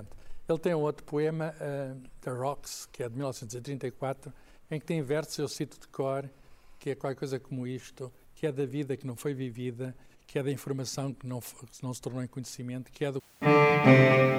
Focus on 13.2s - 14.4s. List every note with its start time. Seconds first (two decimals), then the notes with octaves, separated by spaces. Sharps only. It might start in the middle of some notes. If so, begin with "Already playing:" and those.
13.43 D3
13.84 C3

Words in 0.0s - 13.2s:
Ele tem um outro poema, uh, The Rocks, que é de 1934, em que tem versos, eu cito de cor, que é qualquer coisa como isto, que é da vida que não foi vivida, que é da informação que não, que não se tornou em conhecimento, que é do